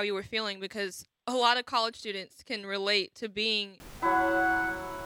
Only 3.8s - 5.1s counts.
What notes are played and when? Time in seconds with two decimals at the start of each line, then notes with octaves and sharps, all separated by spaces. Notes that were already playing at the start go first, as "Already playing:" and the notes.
4.02 F#3 E4 F#5